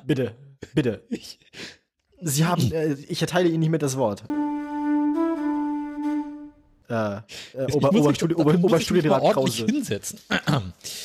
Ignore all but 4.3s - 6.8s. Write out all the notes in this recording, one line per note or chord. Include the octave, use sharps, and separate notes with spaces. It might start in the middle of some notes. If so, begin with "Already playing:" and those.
Already playing: D4
E4
D4
D4